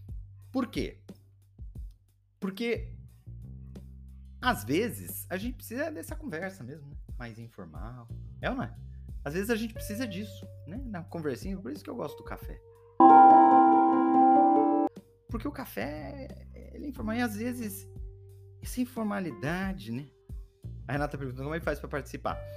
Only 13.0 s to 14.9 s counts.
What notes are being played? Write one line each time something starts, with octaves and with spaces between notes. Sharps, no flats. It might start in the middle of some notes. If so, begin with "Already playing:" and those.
Already playing: C4 E4
A#4
E4
C4
A#4
C4
C4
D4
A4